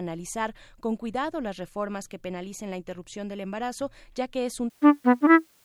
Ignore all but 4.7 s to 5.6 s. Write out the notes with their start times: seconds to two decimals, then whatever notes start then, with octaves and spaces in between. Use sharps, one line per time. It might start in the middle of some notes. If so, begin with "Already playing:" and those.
4.82 D4
5.05 B3
5.22 D4
5.28 E4